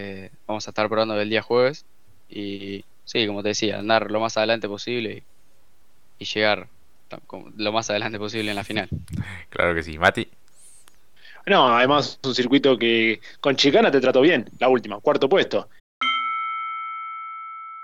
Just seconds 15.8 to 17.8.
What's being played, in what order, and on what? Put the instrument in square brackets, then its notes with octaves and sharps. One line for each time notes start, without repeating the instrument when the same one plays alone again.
[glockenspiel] E6 C7 C#7 G7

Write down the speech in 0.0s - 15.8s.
Vamos a estar probando el día jueves y sí, como te decía, andar lo más adelante posible y, llegar lo más adelante posible en la final. Claro que sí, Mati. No, además un circuito que con Chicana te trató bien, la última, cuarto puesto.